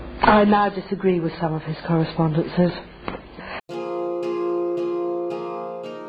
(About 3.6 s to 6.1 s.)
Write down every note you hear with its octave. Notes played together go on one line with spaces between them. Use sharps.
F3 A#3 F4 G#4
F3 A#3 F4 G#4
F3 A#3 F4 G#4
F3 A#3 F4 G#4
A#3 D#4 A#4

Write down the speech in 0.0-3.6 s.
I now disagree with some of his correspondences.